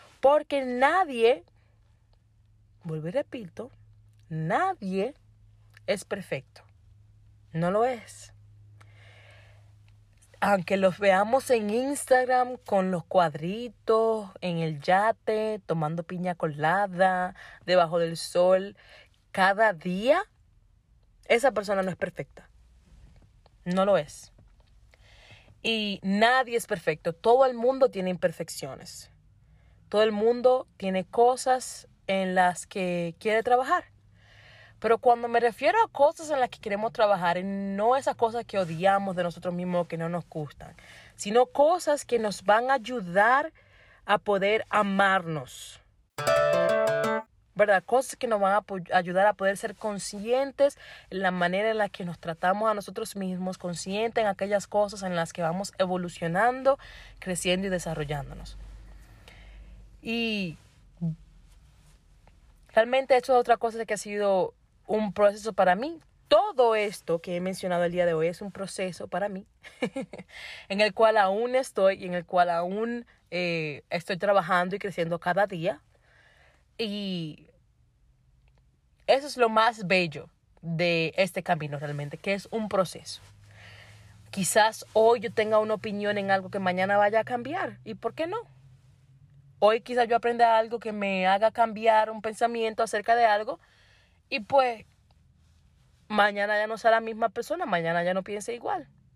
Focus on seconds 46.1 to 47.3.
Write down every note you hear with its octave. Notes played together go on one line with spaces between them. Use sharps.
D3
D5 E5
D3
F3
A3
D3
A3